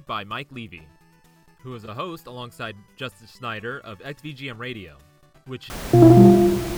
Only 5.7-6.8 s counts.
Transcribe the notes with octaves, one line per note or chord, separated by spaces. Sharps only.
B2 F4
E4
F4
G3